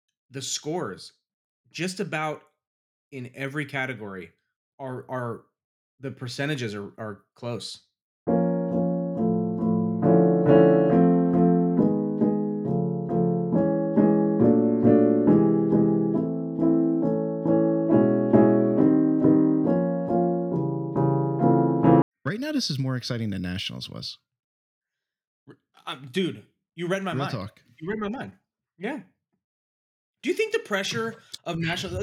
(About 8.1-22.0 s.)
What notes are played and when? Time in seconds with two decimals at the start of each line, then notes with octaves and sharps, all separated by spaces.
8.27 F3 A#3 C#4
8.71 F3 A#3 C#4
9.15 A2 F3 A3
9.58 A2 F3 A3
10.02 D3 F3 A3 C#4 E4
10.46 D3 F3 A3 C#4 E4
10.90 F3 A3 C4
11.33 F3 A3 C4
11.77 D#3 G#3 B3
12.21 D#3 G#3 B3
12.65 C#3 F3 A3
13.08 C#3 F3 A3
13.52 E3 G#3 C#4
13.96 E3 G#3 C#4
14.40 A#2 F#3 A3 D4
14.83 A#2 F#3 A3 D4
15.27 C3 E3 G#3
15.71 C3 E3 G#3
16.14 E3 A3 C4 E4
16.59 E3 A3 C4 E4
17.02 E3 A3 C#4
17.45 E3 A3 C#4
17.89 B2 G#3 C#4 E4
18.33 B2 G#3 C#4 E4
18.77 D#3 G3 C4 D#4
19.21 D#3 G3 C4 D#4
19.64 F3 A#3 C#4 F4
20.08 F3 A#3 C#4 F4
20.51 C#3 E3 G3
20.96 C#3 E3 G3
21.39 C#3 E3 A3 C4 F4
21.83 C#3 E3 A3 C4 F4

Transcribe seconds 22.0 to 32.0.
Right now, this is more exciting than nationals was. Um, dude, you read my Real mind. talk. You read my mind. Yeah. Do you think the pressure of national?